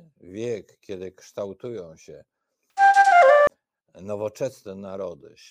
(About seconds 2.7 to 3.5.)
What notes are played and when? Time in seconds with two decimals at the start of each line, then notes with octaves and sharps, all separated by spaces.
2.78 G5
2.95 G5
3.05 G5
3.12 F5
3.22 C5
3.29 D5